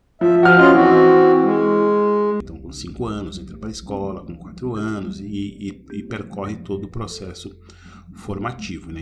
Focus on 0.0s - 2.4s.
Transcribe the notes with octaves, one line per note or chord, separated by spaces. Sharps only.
F3 E5
F3 F#4 F6
C#4 F4 D#5
E3 C4 F#4
G#3